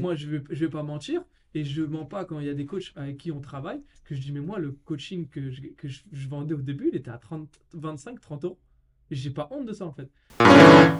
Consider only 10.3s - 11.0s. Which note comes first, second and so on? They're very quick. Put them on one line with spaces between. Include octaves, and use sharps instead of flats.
A#2 G2 C#4 D3 E3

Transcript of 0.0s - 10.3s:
moi, je vais, je vais pas mentir et je mens pas quand il y a des coachs avec qui on travaille, que je dis, mais moi, le coaching que je, que je, je vendais au début, il était à 30, 25, 30 euros. Et j'ai pas honte de ça en fait.